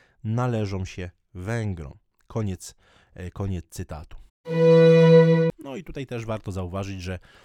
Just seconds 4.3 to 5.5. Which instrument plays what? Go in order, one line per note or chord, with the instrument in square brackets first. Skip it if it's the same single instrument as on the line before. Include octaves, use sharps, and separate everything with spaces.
[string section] E3 B4